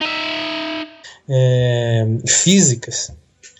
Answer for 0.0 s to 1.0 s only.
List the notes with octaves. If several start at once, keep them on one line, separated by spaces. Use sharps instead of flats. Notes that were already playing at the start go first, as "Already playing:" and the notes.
D#4 E5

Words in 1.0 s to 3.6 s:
é, físicas.